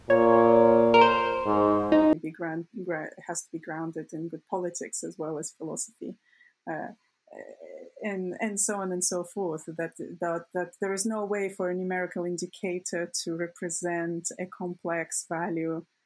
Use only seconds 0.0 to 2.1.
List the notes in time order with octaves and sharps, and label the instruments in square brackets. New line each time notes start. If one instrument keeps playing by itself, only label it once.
[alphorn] A#2 [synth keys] C#5
[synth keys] A#4
C5
[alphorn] G#2
[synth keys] D#4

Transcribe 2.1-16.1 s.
to be ground, has to be grounded in good politics as well as philosophy. Uh, and and so on and so forth. That that that there is no way for a numerical indicator to represent a complex value